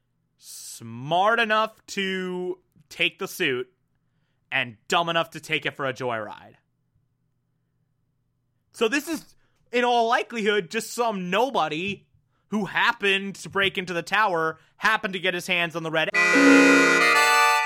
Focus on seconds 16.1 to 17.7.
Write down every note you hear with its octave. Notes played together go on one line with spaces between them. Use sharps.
F3 G#3 B6 D7 D#7
C#4 B4
A#4
D5 D#5 F5 D6 D#6
D5 F#5 A5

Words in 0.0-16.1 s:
smart enough to take the suit and dumb enough to take it for a joyride. So this is, in all likelihood, just some nobody who happened to break into the tower, happened to get his hands on the Red